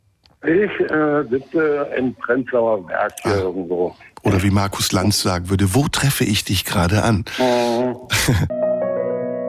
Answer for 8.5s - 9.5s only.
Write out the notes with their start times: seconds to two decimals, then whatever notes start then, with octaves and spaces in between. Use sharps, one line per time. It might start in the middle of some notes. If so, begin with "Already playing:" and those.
Already playing: B2 F#3 D#5 E5
8.62 F#3 D#5
8.81 F#3 C#5
8.96 B4
9.01 B2
9.10 B4
9.21 B2